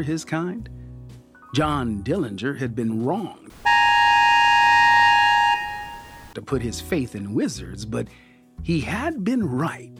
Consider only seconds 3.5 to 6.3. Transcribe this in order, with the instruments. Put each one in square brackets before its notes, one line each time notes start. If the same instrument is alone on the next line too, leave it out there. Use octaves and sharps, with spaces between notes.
[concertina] G#5 A#5